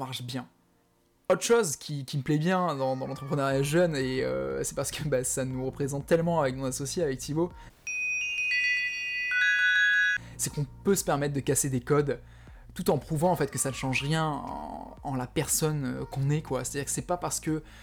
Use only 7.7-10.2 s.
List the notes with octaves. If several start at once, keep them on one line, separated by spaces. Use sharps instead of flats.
D#7
F7
D#7
B6
B6
B6
F#6
G#6
F#6
G#6
F#6